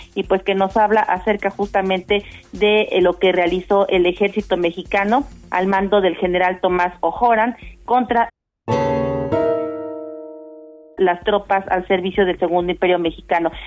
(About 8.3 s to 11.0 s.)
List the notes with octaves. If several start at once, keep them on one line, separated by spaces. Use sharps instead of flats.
D#2 C#3 A3 B4 C#5 A5
D#4 E4 A#4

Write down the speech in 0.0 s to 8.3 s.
y pues que nos habla acerca justamente de eh, lo que realizó el ejército mexicano al mando del general Tomás Ojoran contra